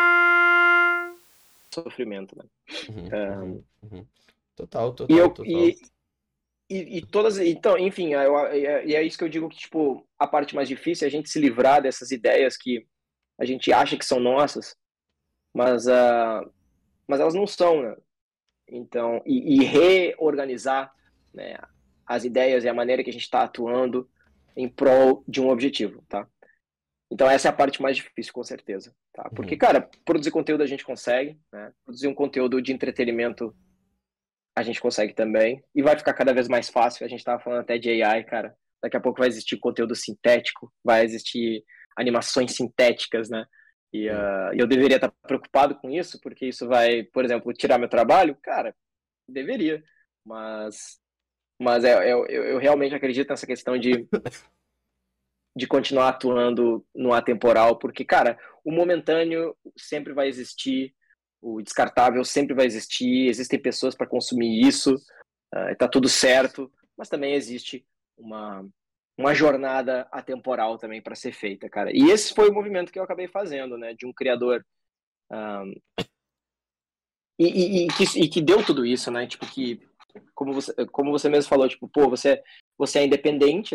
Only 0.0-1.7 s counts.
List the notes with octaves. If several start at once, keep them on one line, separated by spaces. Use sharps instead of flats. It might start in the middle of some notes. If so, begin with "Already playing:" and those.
Already playing: F4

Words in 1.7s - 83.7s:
sofrimento, né? Uh, total, total, e eu, total. E, e, e, todas, então, enfim, eu, e é isso que eu digo que, tipo, a parte mais difícil é a gente se livrar dessas ideias que a gente acha que são nossas, mas, uh, mas elas não são, né? Então, e, e reorganizar né, as ideias e a maneira que a gente está atuando em prol de um objetivo, tá? Então essa é a parte mais difícil, com certeza, tá? Porque, uhum. cara, produzir conteúdo a gente consegue, né? Produzir um conteúdo de entretenimento a gente consegue também e vai ficar cada vez mais fácil. A gente estava falando até de AI, cara. Daqui a pouco vai existir conteúdo sintético, vai existir animações sintéticas, né? E uh, eu deveria estar preocupado com isso, porque isso vai, por exemplo, tirar meu trabalho? Cara, deveria. Mas, mas é, é, eu, eu realmente acredito nessa questão de, de continuar atuando no atemporal, porque, cara, o momentâneo sempre vai existir, o descartável sempre vai existir, existem pessoas para consumir isso, uh, tá tudo certo, mas também existe uma, uma jornada atemporal também para ser feita, cara. E esse foi o movimento que eu acabei fazendo, né? De um criador. Um, e, e, e, que, e, que, deu tudo isso, né? Tipo, que, como você, como você mesmo falou, tipo, pô, você, você é independente,